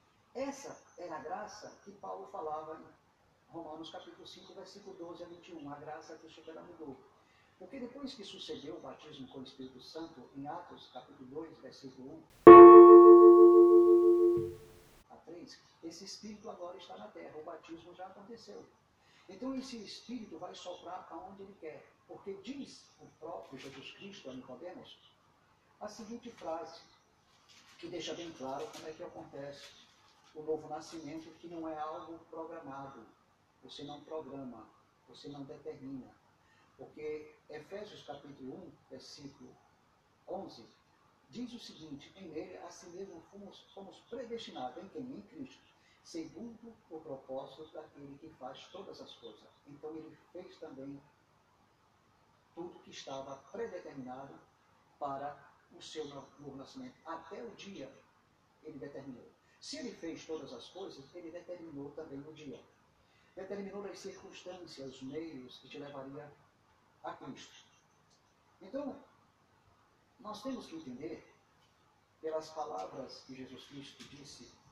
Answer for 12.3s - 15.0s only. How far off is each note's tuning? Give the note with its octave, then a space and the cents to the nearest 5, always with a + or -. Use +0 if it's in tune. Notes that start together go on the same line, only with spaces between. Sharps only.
F4 +0 A4 +0 C#6 +0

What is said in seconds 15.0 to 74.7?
1 a 3, esse Espírito agora está na terra, o batismo já aconteceu. Então esse Espírito vai soprar aonde ele quer, porque diz o próprio Jesus Cristo a Nicodemos, a seguinte frase, que deixa bem claro como é que acontece o novo nascimento, que não é algo programado. Você não programa, você não determina. Porque Efésios capítulo 1, versículo 11, diz o seguinte, em ele, assim mesmo, fomos, fomos predestinados, em quem? Em Cristo, segundo o propósito daquele que faz todas as coisas. Então ele fez também tudo que estava predeterminado para o seu novo nascimento. Até o dia ele determinou. Se ele fez todas as coisas, ele determinou também o dia. Determinou as circunstâncias, os meios que te levaria a Cristo. Então, nós temos que entender, pelas palavras que Jesus Cristo disse